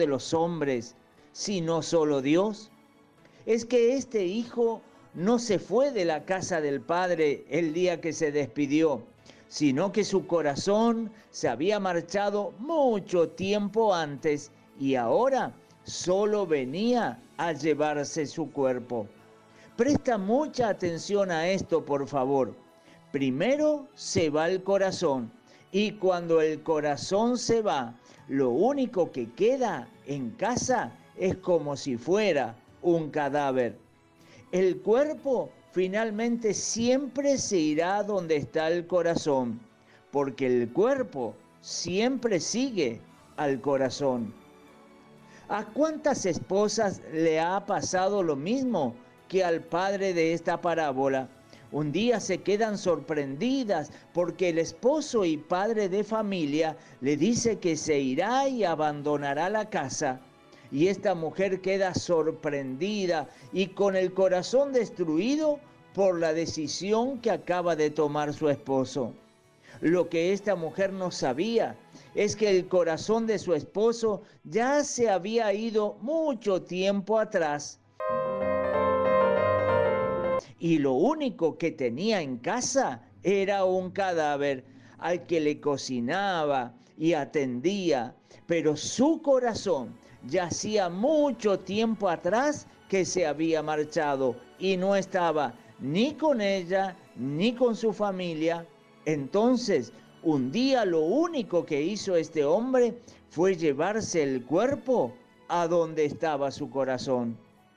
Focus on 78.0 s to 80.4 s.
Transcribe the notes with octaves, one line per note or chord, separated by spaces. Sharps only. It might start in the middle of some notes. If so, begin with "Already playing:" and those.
Already playing: C5 D#5
D#2
G3
F2 C5 D#5
G3
D5
F2 A4 C5
G3
D#2 C5 D#5
G3 A#4 D5
G2 C5 D#5
G3
C5
D#2 A#4 D5
G3 A4 C5
C2
F3
C5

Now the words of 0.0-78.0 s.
de los hombres si no solo Dios? Es que este hijo no se fue de la casa del Padre el día que se despidió, sino que su corazón se había marchado mucho tiempo antes y ahora solo venía a llevarse su cuerpo. Presta mucha atención a esto, por favor. Primero se va el corazón y cuando el corazón se va, lo único que queda en casa es como si fuera un cadáver. El cuerpo finalmente siempre se irá donde está el corazón, porque el cuerpo siempre sigue al corazón. ¿A cuántas esposas le ha pasado lo mismo que al padre de esta parábola? Un día se quedan sorprendidas porque el esposo y padre de familia le dice que se irá y abandonará la casa. Y esta mujer queda sorprendida y con el corazón destruido por la decisión que acaba de tomar su esposo. Lo que esta mujer no sabía es que el corazón de su esposo ya se había ido mucho tiempo atrás